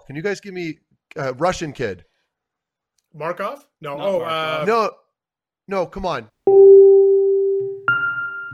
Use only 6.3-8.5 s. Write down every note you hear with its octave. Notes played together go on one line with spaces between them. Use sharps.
G4
F6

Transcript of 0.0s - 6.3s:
Can you guys give me uh, Russian kid? Markov? No. Not oh, Markov. Uh, no. No, come on.